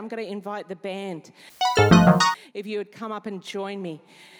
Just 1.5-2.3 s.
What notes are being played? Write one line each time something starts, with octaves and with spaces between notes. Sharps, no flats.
F#5 B5
G#2 A4 F6
G1 F3 A3 D#5 F#6
D#3 F3 F#3
A#5 C#6 D#6 F#6 A#6